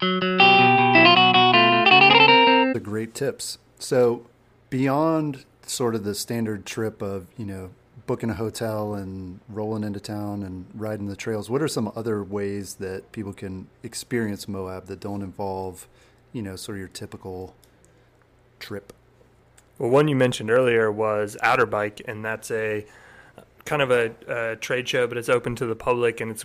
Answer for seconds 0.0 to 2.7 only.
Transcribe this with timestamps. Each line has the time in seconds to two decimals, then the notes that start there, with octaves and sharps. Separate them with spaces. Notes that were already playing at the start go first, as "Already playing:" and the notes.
0.02 F#3
0.22 F#3
0.40 B2 G4
0.59 B2
0.78 B2
0.95 F#3 E4
1.05 F4
1.16 B2 F#4
1.34 B2 F#4
1.54 A3 F4
1.72 A3
1.86 G4
1.91 C#3 F#4
2.01 G4
2.10 C4 G#4
2.15 A#4
2.20 A4
2.28 C4 A#4
2.47 C4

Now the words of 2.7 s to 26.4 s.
are great tips. So beyond sort of the standard trip of, you know, booking a hotel and rolling into town and riding the trails, what are some other ways that people can experience Moab that don't involve, you know, sort of your typical trip? Well, one you mentioned earlier was Outer Bike, and that's a kind of a, a, trade show, but it's open to the public, and it's